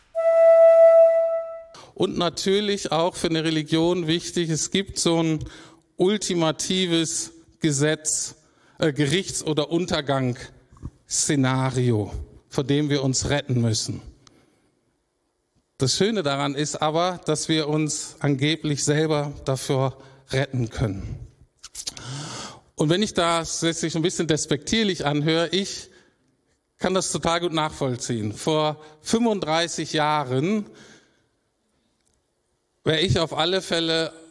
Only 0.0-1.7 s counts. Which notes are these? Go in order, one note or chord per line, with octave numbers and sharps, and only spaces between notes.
E5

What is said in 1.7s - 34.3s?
Und natürlich auch für eine Religion wichtig, es gibt so ein ultimatives Gesetz, äh, Gerichts- oder Untergangsszenario, vor dem wir uns retten müssen. Das Schöne daran ist aber, dass wir uns angeblich selber dafür retten können. Und wenn ich das sich ein bisschen despektierlich anhöre, ich kann das total gut nachvollziehen. Vor 35 Jahren wäre ich auf alle Fälle